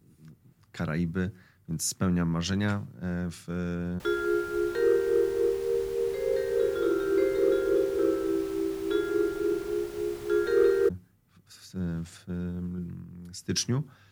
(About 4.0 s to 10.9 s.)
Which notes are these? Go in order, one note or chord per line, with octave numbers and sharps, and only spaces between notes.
F4 G#4
G4 A#4
G#4 C5
G4 A#4
F4 G#4
F4
E4 G4
G4 A#4
G#4 C5
G4 A#4
F4 G#4
F4
E4 G4
F4 G#4
F4 G#4
G4 A#4
G4 A#4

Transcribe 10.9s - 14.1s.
w, w, styczniu.